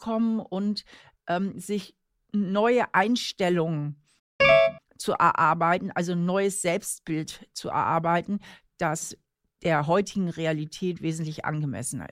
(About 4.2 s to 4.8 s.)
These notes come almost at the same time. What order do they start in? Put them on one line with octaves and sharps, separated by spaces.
C#5 D6 E5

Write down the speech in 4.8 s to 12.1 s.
zu erarbeiten, also ein neues Selbstbild zu erarbeiten, das der heutigen Realität wesentlich angemessener